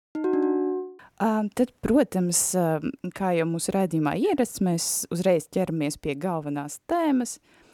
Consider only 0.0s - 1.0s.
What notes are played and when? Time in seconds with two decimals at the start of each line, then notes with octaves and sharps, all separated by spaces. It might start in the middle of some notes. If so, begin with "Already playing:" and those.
0.15 D#4
0.24 F#4
0.33 D4
0.43 F#4